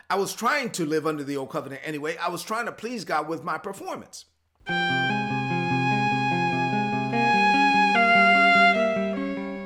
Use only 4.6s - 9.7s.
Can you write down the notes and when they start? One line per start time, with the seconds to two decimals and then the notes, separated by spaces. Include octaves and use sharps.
4.69 F3 G5
4.90 C3
5.09 G#3 G#5
5.30 C3
5.50 F3
5.71 C3
5.91 G#3
6.12 C3
6.31 F3
6.52 C3
6.73 G#3
6.92 C3
7.13 A#3 G#5
7.34 G3
7.54 C#4
7.74 G3
7.94 A#3 F5
8.15 G3
8.35 C#4
8.55 G3
8.75 A#3 E5
8.96 G3
9.16 C#4 C#5
9.37 G3